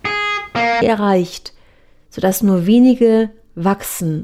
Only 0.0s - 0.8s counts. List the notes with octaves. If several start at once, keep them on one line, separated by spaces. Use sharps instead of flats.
G#4
A#3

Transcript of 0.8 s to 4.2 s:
erreicht, so dass nur wenige wachsen